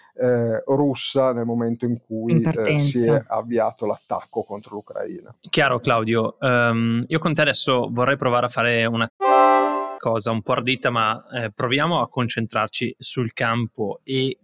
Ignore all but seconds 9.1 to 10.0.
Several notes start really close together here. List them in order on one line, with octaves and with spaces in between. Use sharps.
G4 C5 D4 E5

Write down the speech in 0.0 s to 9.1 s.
eh, russa nel momento in cui in eh, si è avviato l'attacco contro l'Ucraina. Chiaro Claudio, um, io con te adesso vorrei provare a fare una